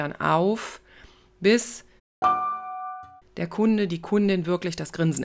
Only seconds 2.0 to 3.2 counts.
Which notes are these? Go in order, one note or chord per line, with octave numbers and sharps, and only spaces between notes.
F#5 D6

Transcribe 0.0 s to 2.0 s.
dann auf, bis